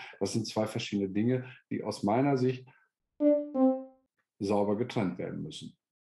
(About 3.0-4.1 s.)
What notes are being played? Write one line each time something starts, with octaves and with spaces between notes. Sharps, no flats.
D4
C4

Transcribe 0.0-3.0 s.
Das sind zwei verschiedene Dinge, die aus meiner Sicht